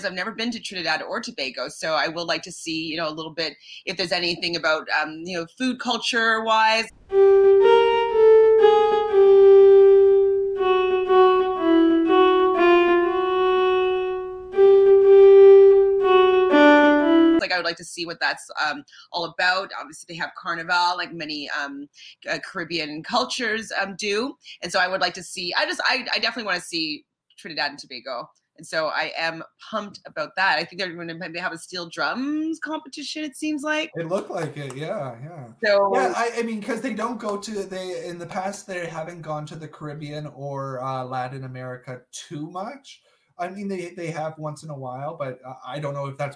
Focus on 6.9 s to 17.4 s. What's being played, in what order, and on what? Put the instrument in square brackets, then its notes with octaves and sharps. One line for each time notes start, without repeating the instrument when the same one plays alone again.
[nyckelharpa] G4
A#4
A4
G#4
G4
F#4
F#4
E4
F#4
F4
F#4
G4
G4
F#4
D4
E4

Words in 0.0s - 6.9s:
I've never been to Trinidad or Tobago, so I would like to see, you know, a little bit if there's anything about, um, you know, food culture wise.